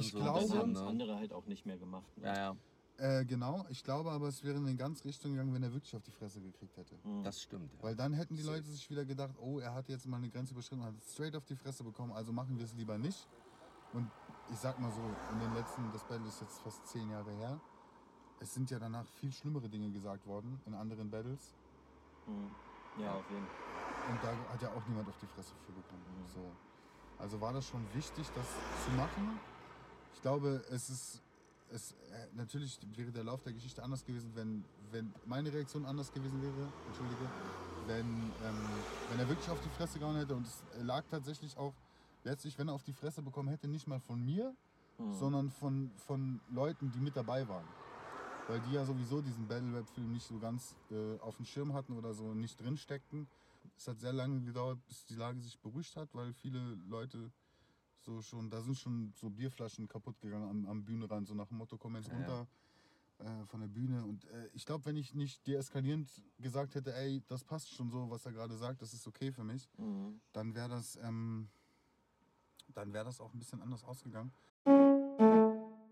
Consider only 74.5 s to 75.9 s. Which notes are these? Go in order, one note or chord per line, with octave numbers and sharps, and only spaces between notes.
C#4
A3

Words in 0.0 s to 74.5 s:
Ich so glaube- Das haben ne? andere halt auch nicht mehr gemacht. Ne? Ja, ja, äh, genau, ich glaube aber, es wäre in eine ganz Richtung gegangen, wenn er wirklich auf die Fresse gekriegt hätte. Mhm. das stimmt. Ja. Weil dann hätten die Leute sich wieder gedacht, oh, er hat jetzt mal eine Grenze überschritten und hat straight auf die Fresse bekommen, also machen wir es lieber nicht. Und ich sag mal so, in den letzten, das Battle ist jetzt fast zehn Jahre her, es sind ja danach viel schlimmere Dinge gesagt worden in anderen Battles. Mhm. Ja, auf jeden Fall. Und da hat ja auch niemand auf die Fresse für bekommen. So. Also war das schon wichtig, das zu machen. Ich glaube, es ist. Es, äh, natürlich wäre der Lauf der Geschichte anders gewesen, wenn, wenn meine Reaktion anders gewesen wäre. Entschuldige. Wenn, ähm, wenn er wirklich auf die Fresse gehauen hätte. Und es lag tatsächlich auch letztlich, wenn er auf die Fresse bekommen hätte, nicht mal von mir, Mhm. sondern von, von Leuten, die mit dabei waren. Weil die ja sowieso diesen Battle-Rap-Film nicht so ganz äh, auf dem Schirm hatten oder so nicht drin steckten. Es hat sehr lange gedauert, bis die Lage sich beruhigt hat, weil viele Leute so schon, da sind schon so Bierflaschen kaputt gegangen am, am Bühnerand, so nach dem Motto, komm jetzt Ja, runter äh, von der Bühne. Und äh, ich glaube, wenn ich nicht deeskalierend gesagt hätte, ey, das passt schon so, was er gerade sagt, das ist okay für mich, Mhm. dann wäre das, ähm, dann wäre das auch ein bisschen anders ausgegangen.